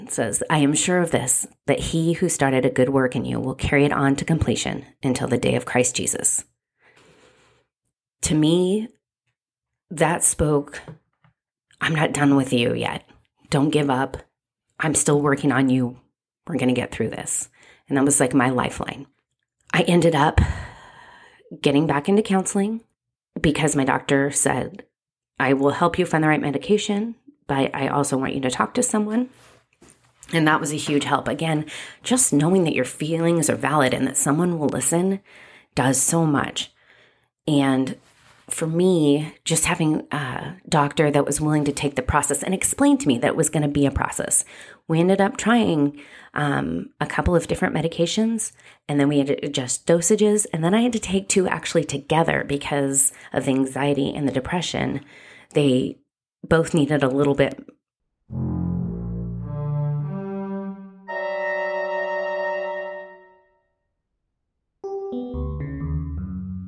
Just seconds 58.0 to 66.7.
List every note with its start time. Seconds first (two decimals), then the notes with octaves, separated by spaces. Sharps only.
58.30 F1
58.80 A#1
59.42 D3
60.04 G3
61.09 F#3 G3 E5 A#5
64.84 G4
65.12 B3
65.34 D2
65.60 C#3
65.80 D#2
66.18 F#2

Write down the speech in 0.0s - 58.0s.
It says, I am sure of this, that he who started a good work in you will carry it on to completion until the day of Christ Jesus. To me, that spoke, I'm not done with you yet. Don't give up. I'm still working on you. We're going to get through this. And that was like my lifeline. I ended up getting back into counseling because my doctor said, I will help you find the right medication, but I also want you to talk to someone. And that was a huge help. Again, just knowing that your feelings are valid and that someone will listen does so much. And for me, just having a doctor that was willing to take the process and explain to me that it was going to be a process. We ended up trying um, a couple of different medications, and then we had to adjust dosages. And then I had to take two actually together because of the anxiety and the depression. They both needed a little bit